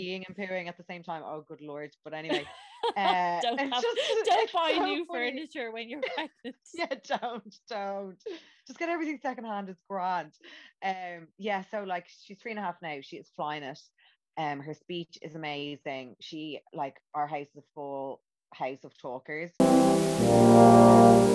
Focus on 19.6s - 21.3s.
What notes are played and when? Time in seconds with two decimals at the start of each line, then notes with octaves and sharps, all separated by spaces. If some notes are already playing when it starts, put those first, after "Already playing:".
Already playing: E3 G3 C4
20.19 A#1 A#2 G3 A#3